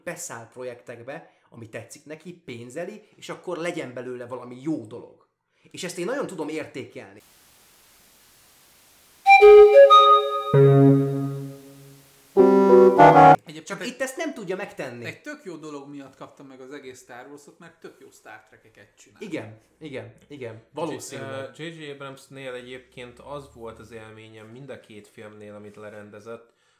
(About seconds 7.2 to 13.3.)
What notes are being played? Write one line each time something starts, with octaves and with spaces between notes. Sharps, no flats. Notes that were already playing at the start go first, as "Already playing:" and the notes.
G5
G#4
C#5
D#6
C#3
G3 C4 F#4 G4
F#4 B4
D#3 E3 D4 F5
D#3 C#4 F#5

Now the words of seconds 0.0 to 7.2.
beszáll projektekbe, ami tetszik neki, pénzeli, és akkor legyen belőle valami jó dolog. És ezt én nagyon tudom értékelni.